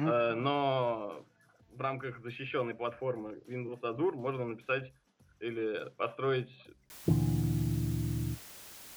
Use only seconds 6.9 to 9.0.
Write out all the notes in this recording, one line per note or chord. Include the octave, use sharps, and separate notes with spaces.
D2 A#2 D3 E3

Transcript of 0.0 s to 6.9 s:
Э, но в рамках защищенной платформы Windows Azure можно написать или построить